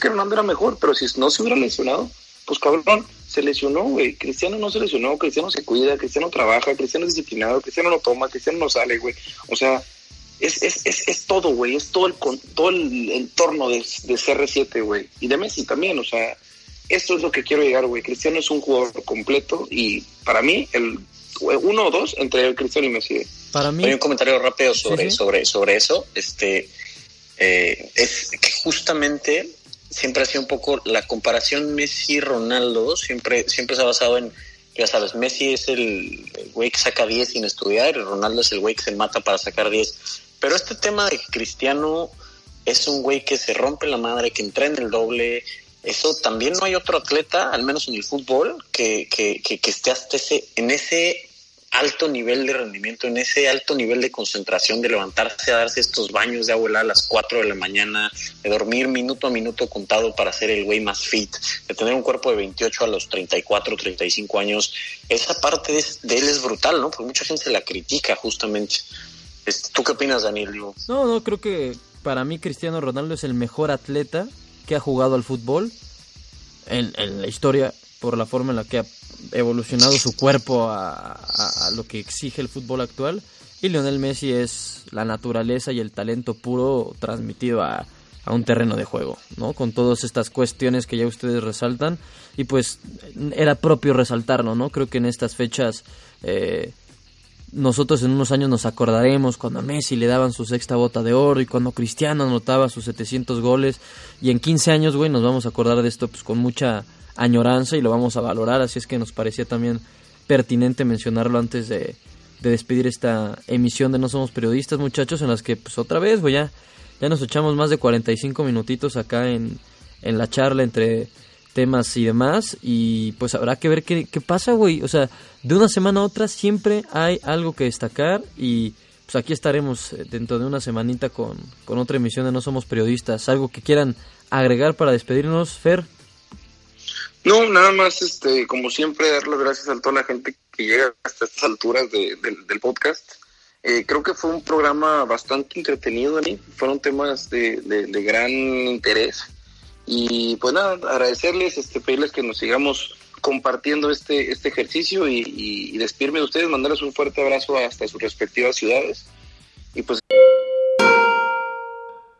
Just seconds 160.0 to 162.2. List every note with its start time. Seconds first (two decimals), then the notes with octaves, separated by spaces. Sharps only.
160.11 C5
160.79 A#4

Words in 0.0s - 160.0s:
que Ronaldo era mejor, pero si no se hubiera lesionado, pues cabrón, se lesionó, güey. Cristiano no se lesionó, Cristiano se cuida, Cristiano trabaja, Cristiano es disciplinado, Cristiano no toma, Cristiano no sale, güey. O sea, es, es, es, es todo, güey. Es todo el, todo el entorno de, de CR7, güey. Y de Messi también, o sea, esto es lo que quiero llegar, güey. Cristiano es un jugador completo y para mí, el uno o dos entre Cristiano y Messi. Para mí. Hay un comentario rápido sobre, sobre, sobre eso. Este, eh, es que justamente siempre ha sido un poco la comparación Messi-Ronaldo, siempre, siempre se ha basado en, ya sabes, Messi es el, güey que saca 10 sin estudiar y Ronaldo es el güey que se mata para sacar 10. Pero este tema de que Cristiano es un güey que se rompe la madre, que entrena el doble, eso también no hay otro atleta, al menos en el fútbol, que, que, que, esté hasta ese, en ese alto nivel de rendimiento, en ese alto nivel de concentración, de levantarse a darse estos baños de agua a las 4 de la mañana, de dormir minuto a minuto contado para ser el güey más fit, de tener un cuerpo de 28 a los 34, 35 años, esa parte de, él es brutal, ¿no? Porque mucha gente la critica justamente. ¿Tú qué opinas, Daniel? No, no, creo que para mí Cristiano Ronaldo es el mejor atleta que ha jugado al fútbol en, en la historia por la forma en la que ha evolucionado su cuerpo a, lo que exige el fútbol actual. Y Lionel Messi es la naturaleza y el talento puro transmitido a, a un terreno de juego, ¿no? Con todas estas cuestiones que ya ustedes resaltan. Y pues era propio resaltarlo, ¿no? Creo que en estas fechas eh, nosotros en unos años nos acordaremos cuando a Messi le daban su sexta bota de oro y cuando Cristiano anotaba sus 700 goles. Y en 15 años, güey, nos vamos a acordar de esto pues con mucha añoranza y lo vamos a valorar, así es que nos parecía también pertinente mencionarlo antes de, despedir esta emisión de No Somos Periodistas, muchachos, en las que pues otra vez, güey, ya, ya nos echamos más de 45 minutitos acá en, en la charla entre temas y demás y pues habrá que ver qué, qué pasa, güey, o sea, de una semana a otra siempre hay algo que destacar y pues aquí estaremos eh, dentro de una semanita con, con otra emisión de No Somos Periodistas, algo que quieran agregar para despedirnos, Fer. No, nada más, este, como siempre, dar las gracias a toda la gente que llega hasta estas alturas del podcast. Eh, creo que fue un programa bastante entretenido, Dani. Fueron temas de, gran interés. Y pues nada, agradecerles, este, pedirles que nos sigamos compartiendo este, este ejercicio y, y, y de ustedes, mandarles un fuerte abrazo hasta sus respectivas ciudades y pues